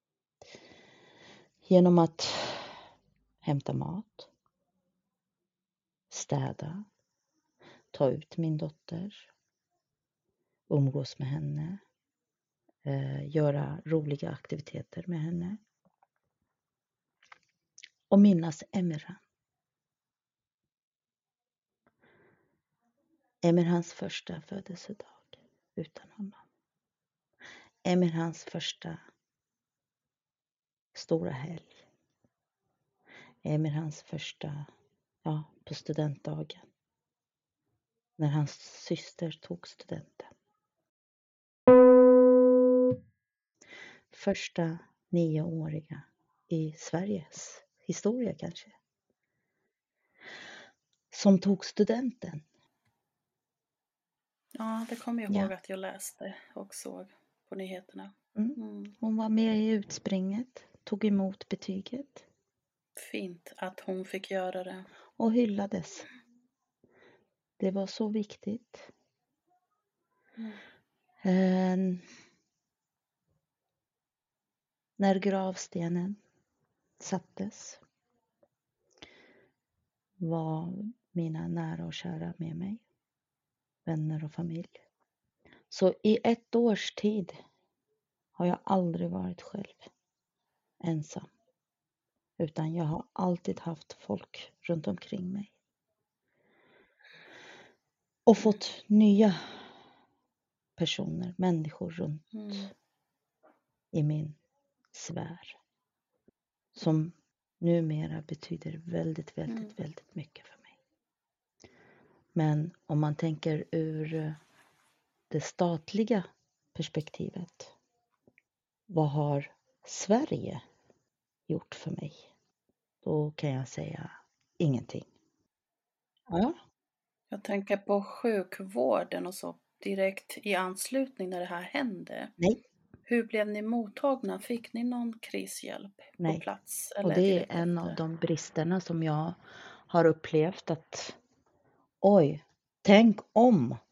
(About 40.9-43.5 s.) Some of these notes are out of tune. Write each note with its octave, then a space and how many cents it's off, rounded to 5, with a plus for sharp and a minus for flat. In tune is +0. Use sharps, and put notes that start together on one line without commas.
C4 -35 B4 +30